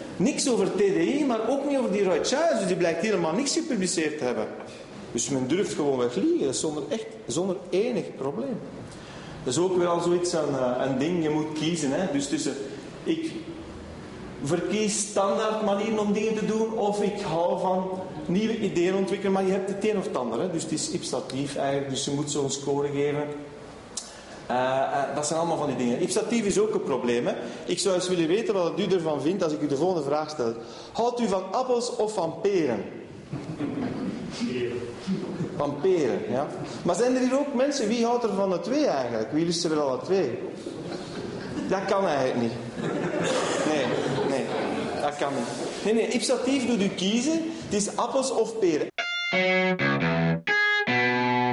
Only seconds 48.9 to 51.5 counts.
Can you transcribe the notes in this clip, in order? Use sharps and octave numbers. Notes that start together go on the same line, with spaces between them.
F5
F#3
C#2
E2
G#4
B2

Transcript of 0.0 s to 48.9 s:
Niks over TDI, maar ook niet over die Roy Childs. Dus die blijkt helemaal niks gepubliceerd te hebben. Dus men durft gewoon weg liegen, zonder, echt, zonder enig probleem. Dat is ook weer al zoiets aan een eh, ding, je moet kiezen. Hè? Dus tussen, ik verkies standaard manieren om dingen te doen, of ik hou van nieuwe ideeën ontwikkelen, maar je hebt het een of het ander. Hè? Dus het is ipstatief eigenlijk, dus je moet zo'n score geven. Uh, uh, dat zijn allemaal van die dingen. Ipstatief is ook een probleem. Hè? Ik zou eens willen weten wat u ervan vindt als ik u de volgende vraag stel. Houdt u van appels of van peren? Van peren, ja. Maar zijn er hier ook mensen, wie houdt er van de twee eigenlijk? Wie lust er wel alle twee? Dat kan eigenlijk niet. Nee, nee, dat kan niet. Nee, nee, ipsatief doet u kiezen. Het is appels of peren.